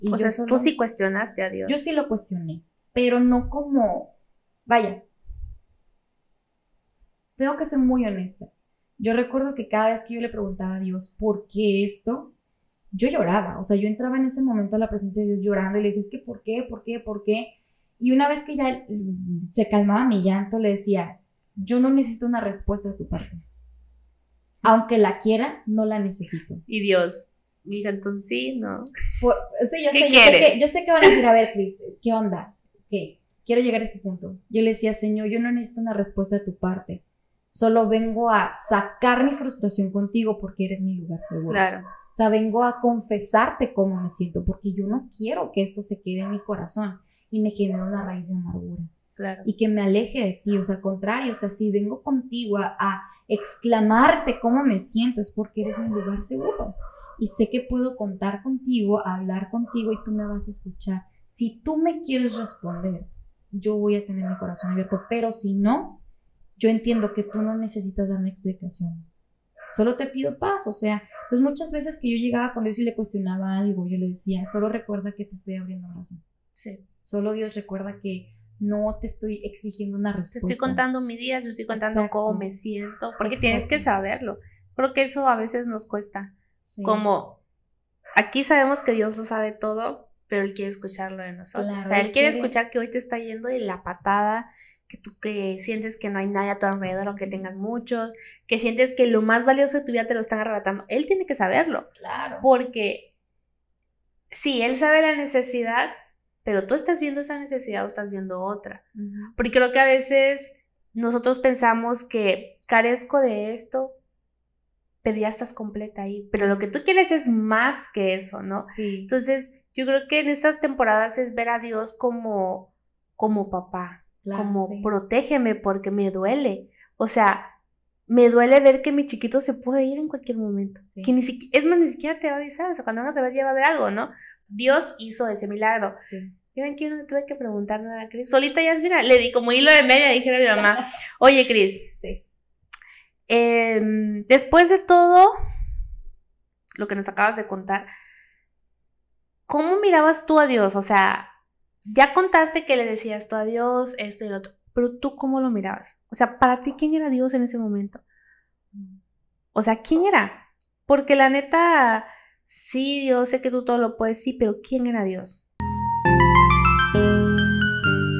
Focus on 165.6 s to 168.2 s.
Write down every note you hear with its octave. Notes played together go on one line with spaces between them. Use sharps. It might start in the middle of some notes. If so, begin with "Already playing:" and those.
Already playing: E2 B2 G#3 A#5
C2 C3 F3 A5
B5
C6
D6
E6
G6
E2 B2 G#3
G6
F#6
G2 D3 G3 F6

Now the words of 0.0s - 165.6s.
o sea, tú sí cuestionaste a Dios. Yo sí lo cuestioné, pero no como, vaya, tengo que ser muy honesta. Yo recuerdo que cada vez que yo le preguntaba a Dios, ¿por qué esto? Yo lloraba, o sea, yo entraba en ese momento a la presencia de Dios llorando y le decía, es que ¿por qué? ¿Por qué? ¿Por qué? Y una vez que ya se calmaba mi llanto, le decía, yo no necesito una respuesta de tu parte. Aunque la quiera, no la necesito. Y Dios, mira, entonces sí, ¿no? sí, yo sé, yo sé, que, yo sé que van a decir, a ver, Cris, ¿qué onda? ¿Qué? Quiero llegar a este punto. Yo le decía, Señor, yo no necesito una respuesta de tu parte. Solo vengo a sacar mi frustración contigo porque eres mi lugar seguro. Claro. O sea, vengo a confesarte cómo me siento, porque yo no quiero que esto se quede en mi corazón y me genere una raíz de amargura. Claro. Y que me aleje de ti, o sea, al contrario, o sea, si vengo contigo a, exclamarte cómo me siento, es porque eres mi lugar seguro. Y sé que puedo contar contigo, hablar contigo y tú me vas a escuchar. Si tú me quieres responder, yo voy a tener mi corazón abierto, pero si no, yo entiendo que tú no necesitas darme explicaciones solo te pido paz, o sea, pues muchas veces que yo llegaba con Dios y le cuestionaba algo, yo le decía, solo recuerda que te estoy abriendo más. Sí. Solo Dios recuerda que no te estoy exigiendo una respuesta. Te estoy contando mi día, te estoy contando cómo me siento, porque tienes que saberlo. Creo que eso a veces nos cuesta. Como aquí sabemos que Dios lo sabe todo, pero Él quiere escucharlo de nosotros. o sea, Él, quiere, escuchar que hoy te está yendo de la patada, que tú que sientes que no hay nadie a tu alrededor, aunque tengas muchos, que sientes que lo más valioso de tu vida te lo están arrebatando. Él tiene que saberlo. Claro. Porque sí, él sabe la necesidad, pero tú estás viendo esa necesidad o estás viendo otra. Porque creo que a veces nosotros pensamos que carezco de esto, pero ya estás completa ahí. Pero lo que tú quieres es más que eso, ¿no? Sí. Entonces, yo creo que en estas temporadas es ver a Dios como, como papá, como protégeme porque me duele. O sea, me duele ver que mi chiquito se puede ir en cualquier momento. Que ni es más, ni siquiera te va a avisar. O sea, cuando vengas a ver ya va a haber algo, ¿no? Dios hizo ese milagro. ¿Ya ven que no tuve que preguntar nada a Cris? Solita ya, mira, le di como hilo de media, dije a mi mamá, oye, Cris. Sí. Em, después de todo lo que nos acabas de contar, ¿cómo mirabas tú a Dios? O sea, ya contaste que le decías tú a Dios esto y lo otro, pero tú cómo lo mirabas? O sea, para ti, ¿quién era Dios en ese momento? O sea, ¿quién era? Porque la neta, sí, Dios, sé que tú todo lo puedes, sí, pero ¿quién era Dios?